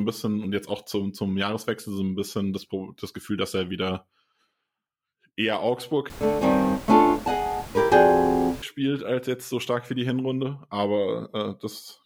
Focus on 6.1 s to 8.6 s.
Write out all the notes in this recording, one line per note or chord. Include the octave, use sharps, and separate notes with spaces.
D3 A3
G2 D#3 G3 C4 C#4
A3 B3 C#4 D4 F4 A4
G#4 D#5 F#5 A5
E4 G4 A#4 B4
F2 C4 F#4 G#4 D5 G5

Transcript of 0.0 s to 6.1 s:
ein bisschen und jetzt auch zum, zum Jahreswechsel so ein bisschen das, das Gefühl, dass er wieder eher Augsburg